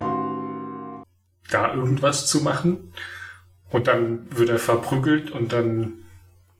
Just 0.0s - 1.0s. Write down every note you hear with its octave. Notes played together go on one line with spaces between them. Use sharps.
A1 D#3 F#4 F5 C6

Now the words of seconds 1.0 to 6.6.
da irgendwas zu machen. Und dann wird er verprügelt und dann